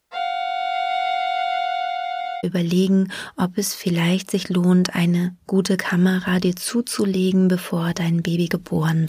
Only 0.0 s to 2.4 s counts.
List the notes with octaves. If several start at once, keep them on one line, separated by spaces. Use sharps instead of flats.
F5 F#5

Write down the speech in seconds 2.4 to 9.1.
überlegen, ob es vielleicht sich lohnt, eine gute Kamera dir zuzulegen, bevor dein Baby geboren